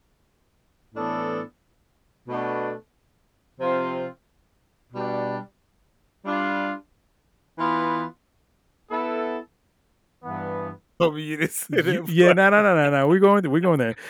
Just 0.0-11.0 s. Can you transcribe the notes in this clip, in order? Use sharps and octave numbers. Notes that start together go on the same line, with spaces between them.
A2 E3 B3 D4 A4
B2 A3 D4
C3 F3 C4 F4
B2 G3 D4
G3 D4 F4
E3 B3 F4 B4
B3 E4 A4
G2 E3 B3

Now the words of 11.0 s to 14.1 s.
you didn't say You- that yeah, no, no, no, no, no. We're going. We're going there.